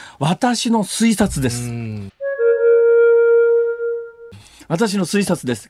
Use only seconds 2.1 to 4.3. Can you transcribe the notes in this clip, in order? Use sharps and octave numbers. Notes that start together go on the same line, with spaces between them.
C#5
A#4
A#4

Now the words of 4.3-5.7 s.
私の推察です。